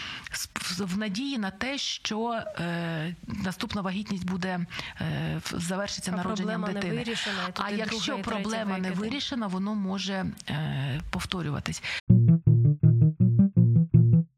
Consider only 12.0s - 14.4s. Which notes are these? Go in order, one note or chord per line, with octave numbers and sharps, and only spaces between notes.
A#2 F#3
E3
A#2 D#3
D3
A#2 D#3
D#3
A#2 F#3
G3
A#2 F3
E3
A#2 E3
E3